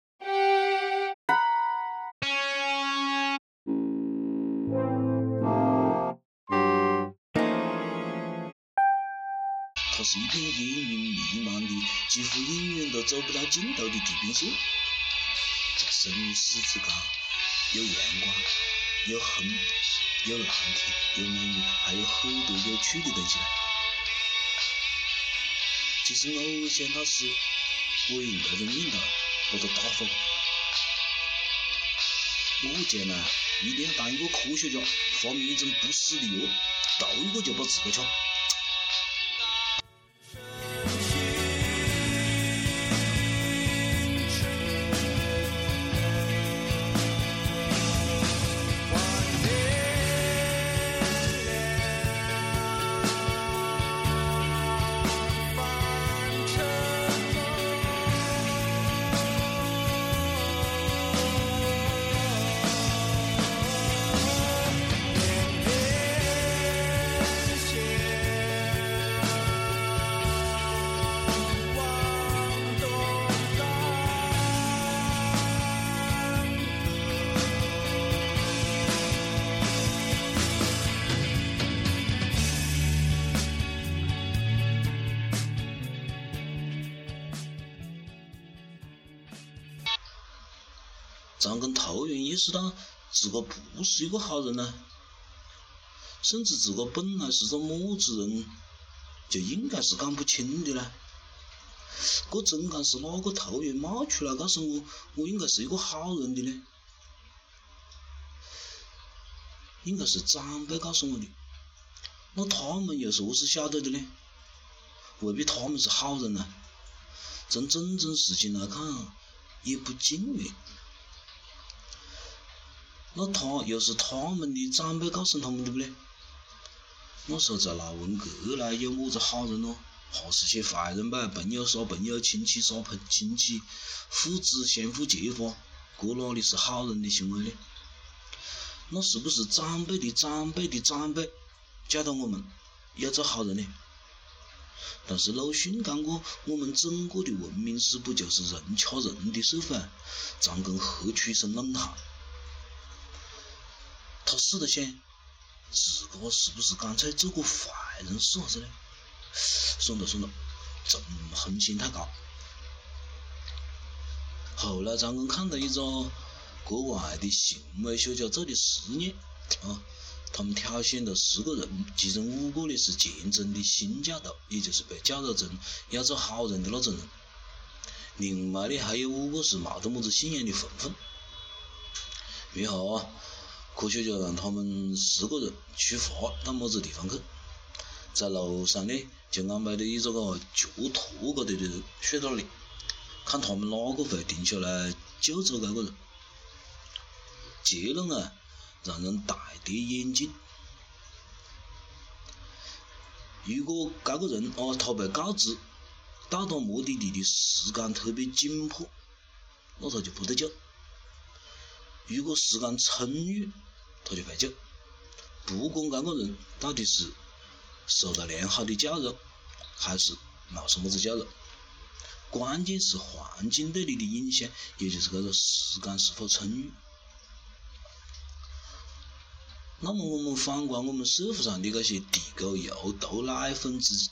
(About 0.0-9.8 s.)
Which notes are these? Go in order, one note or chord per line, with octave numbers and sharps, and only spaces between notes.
G4 F#5
F#5 A#5 B5
C#4
A1
A2 E3 C4
F1 C3 F3 A#3
G2 F#3 G4 C6
E3 F3 A3 A#3 C#4 D#4 G#4 C5
G5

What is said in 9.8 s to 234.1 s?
他是一片烟云弥漫的、几乎永远都走不到尽头的地平线，在生死之间，有阳光，有风，有蓝天，有美女，还有很多有趣的东西。其实偶想到死，我也应该用念头把他打发了。我将来一定要当一个科学家，发明一种不死的药，倒一个就把自个吃。张跟突然意识到自个不是一个好人呢，甚至自个本来是个么子人，就应该是讲不清的呢。这总讲是哪个突然冒出来告诉我，我应该是一个好人的呢？应该是长辈告诉我的。那他们又是何是晓得的呢？未必他们是好人呢。从种种事情来看，也不尽然。那他又是他们的长辈告诉他们的不嘞？那时候在闹文革来，有么子好人咯？还是些坏人呗，朋友杀朋友，亲戚杀朋亲戚，父子相互揭发，这哪里是好人的行为呢？那是不是长辈的长辈的长辈教导我们要做好人呢？但是鲁迅讲过，我们整个的文明史不就是人掐人的社会？常跟何取生论坛，他试着想，自个是不是干脆做个坏人是啥子呢？算了算了，这风险太高。后来张根看到一个国外的行为学家做的实验，啊，他们挑选了十个人，其中五个呢是虔诚的新教徒，也就是被教导成要做好人的那种人，另外呢还有五个是冇得么子信仰的混混。然后啊，科学家让他们十个人出发到么子地方去，在路上呢就安排了一个个脚托个的的睡那里，看他们哪个会停下来救助这个人。结论啊，让人大跌眼镜。如果这个人啊，他被告知到达目的地的时间特别紧迫，那他就不得救；如果时间充裕，他就会救。不管这个人到底是受到良好的教育，还是没什么子教育，关键是环境对你的影响，也就是这个时间是否充裕。那么我们反观我们社会上的这些地沟油、毒奶粉之